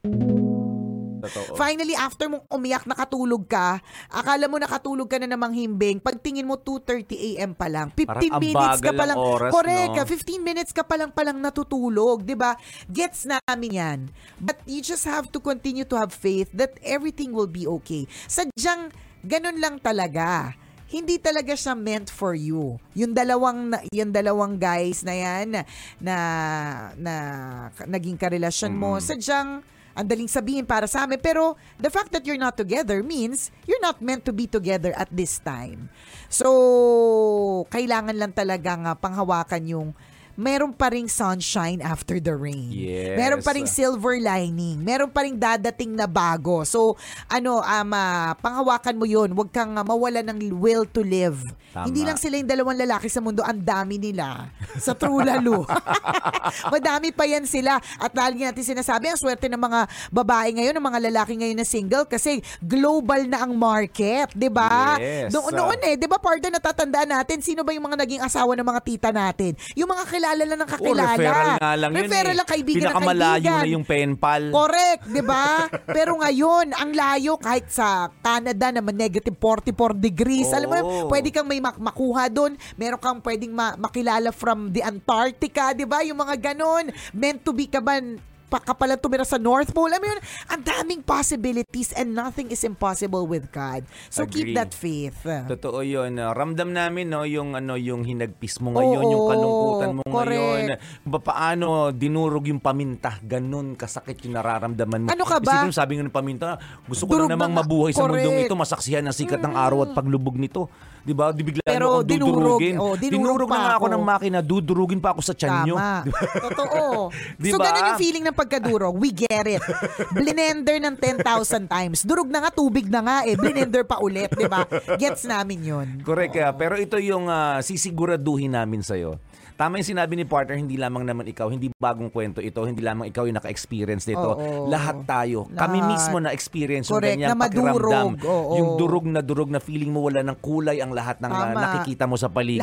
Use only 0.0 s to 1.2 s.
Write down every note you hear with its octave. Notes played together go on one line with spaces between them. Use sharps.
G#3
A#2
B3
G#3
B3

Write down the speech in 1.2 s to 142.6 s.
Totoo. finally, after mong umiyak, nakatulog ka, akala mo nakatulog ka na namang himbing, pagtingin mo, 2.30 a.m. pa lang. 15 Parang ang minutes ka pa ng lang. oras, correct, no? ka, 15 minutes ka pa lang palang natutulog, 'di ba? Gets namin 'yan. But you just have to continue to have faith that everything will be okay. Sadyang ganun lang talaga. Hindi talaga siya meant for you. Yung dalawang yung dalawang guys na 'yan na na, na naging karelasyon mo, sadyang ang daling sabihin para sa amin. Pero the fact that you're not together means you're not meant to be together at this time. So, kailangan lang talaga nga panghawakan yung meron pa ring sunshine after the rain. Yes. Meron pa ring silver lining. Meron pa ring dadating na bago. So, ano, um, ah, panghawakan mo yun. Huwag kang ah, mawala ng will to live. Tama. Hindi lang sila yung dalawang lalaki sa mundo. Ang dami nila. Sa true lalo. Madami pa yan sila. At lagi natin sinasabi, ang swerte ng mga babae ngayon, ng mga lalaki ngayon na single kasi global na ang market. ba? Yes. Noon, noon eh, 'di ba partner natatandaan natin sino ba yung mga naging asawa ng mga tita natin? Yung mga kilala lang ng Oh, kakilala. referral nga lang yun Referral eh. lang kaibigan ng Pinakamalayo kaibigan. na yung pen pal. Correct, 'di ba? Pero ngayon, ang layo kahit sa Canada naman negative 44 degrees. Alam mo, Oo. pwede kang may mak- makuha doon. Meron kang pwedeng ma- makilala from the Antarctica, 'di ba? Yung mga ganon. Meant to be ka ba pa ka pala tumira sa North Pole. Mo yun, ang daming possibilities and nothing is impossible with God. So keep Agree. that faith. Totoo 'yun. Uh, ramdam namin no yung ano yung hinagpis mo ngayon, Oo, yung kalungkutan mo correct. ngayon. Kung paano dinurog yung paminta, ganun kasakit yung nararamdaman mo. Ano ka ba? Isipin mo, sabi ng paminta, gusto ko Durog na namang na nga. mabuhay sa mundong Correct. ito, masaksihan ng sikat ng araw at paglubog nito. 'Di ba? Di bigla Pero ako dinurog. dudurugin. Oh, dinurog dinurog pa na nga ako ako. ng makina, dudurugin pa ako sa tiyan nyo. Tama. Totoo. Di so, ba? ganun yung feeling ng pagkadurog. We get it. Blinender ng 10,000 times. Durog na nga, tubig na nga eh. Blinender pa ulit, di ba? Gets namin yun. Correct kaya. Pero ito yung ah, sisiguraduhin namin sa'yo. Tama yung sinabi ni partner, hindi lamang naman ikaw, hindi bagong kwento ito, hindi lamang ikaw yung naka-experience nito. Oo. Lahat tayo. Kami Lahat. mismo na-experience yung Correct, ganyang na madurog. pakiramdam. Oo. Yung durog na durog na feeling mo wala ng kulay ang lahat ng ah, Tama. nakikita mo sa paligid.